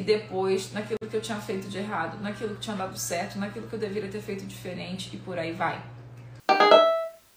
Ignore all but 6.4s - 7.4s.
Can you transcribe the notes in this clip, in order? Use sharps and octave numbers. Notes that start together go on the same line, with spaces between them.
G4
G#4
E5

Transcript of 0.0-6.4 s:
depois, naquilo que eu tinha feito de errado, naquilo que tinha dado certo, naquilo que eu deveria ter feito diferente e por aí vai.